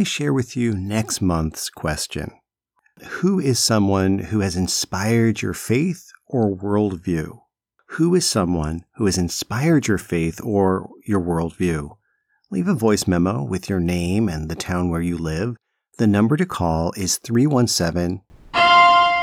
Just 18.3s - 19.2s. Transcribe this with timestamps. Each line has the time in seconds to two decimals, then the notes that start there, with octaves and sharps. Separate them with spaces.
18.54 F5 C6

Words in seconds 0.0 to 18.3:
me share with you next month's question Who is someone who has inspired your faith or worldview? Who is someone who has inspired your faith or your worldview? Leave a voice memo with your name and the town where you live. The number to call is 317